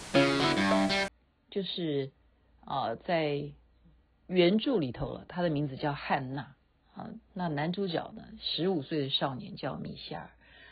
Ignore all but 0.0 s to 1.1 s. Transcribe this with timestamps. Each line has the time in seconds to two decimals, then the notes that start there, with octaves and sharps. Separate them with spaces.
0.15 C#3 E3 C#4 F4
0.40 D3 B3 E4 F#4
0.57 G2
0.71 E5
0.90 G3